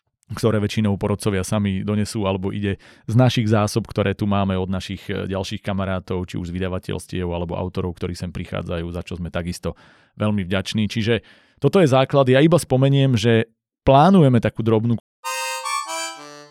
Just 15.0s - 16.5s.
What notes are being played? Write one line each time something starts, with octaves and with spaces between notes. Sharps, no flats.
C5 A#5 D#6
A5 C#6 D6
E4 G5
D3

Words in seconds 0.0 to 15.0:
ktoré väčšinou porodcovia sami donesú, alebo ide z našich zásob, ktoré tu máme od našich e, ďalších kamarátov, či už z vydavateľstiev alebo autorov, ktorí sem prichádzajú, za čo sme takisto veľmi vďační. Čiže toto je základ. Ja iba spomeniem, že plánujeme takú drobnú